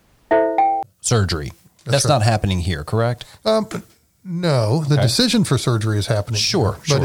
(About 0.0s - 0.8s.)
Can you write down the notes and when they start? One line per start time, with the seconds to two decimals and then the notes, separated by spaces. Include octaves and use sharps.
0.31 E4 A4 C5 E5
0.58 G5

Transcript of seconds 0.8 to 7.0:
surgery. That's, right. not happening here, correct? Um, no, the decision for surgery is happening. Sure, but sure.